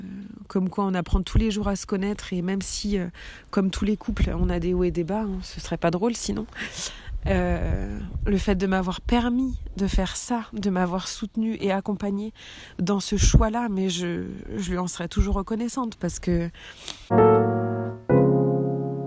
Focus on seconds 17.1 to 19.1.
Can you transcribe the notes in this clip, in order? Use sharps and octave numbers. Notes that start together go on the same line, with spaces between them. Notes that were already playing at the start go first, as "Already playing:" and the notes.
Already playing: A2 F#3 A#3
A4
C#3 F3 G#3 C4 B4